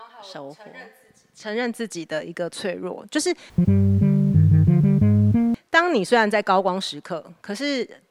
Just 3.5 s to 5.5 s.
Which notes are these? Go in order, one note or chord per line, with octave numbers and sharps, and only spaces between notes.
F3
G2 G3
D3 G3
G2 D#3
D#3
D3 F3
G3
G#2 G#3
A#3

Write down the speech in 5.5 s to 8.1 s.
当你虽然在高光时刻，可是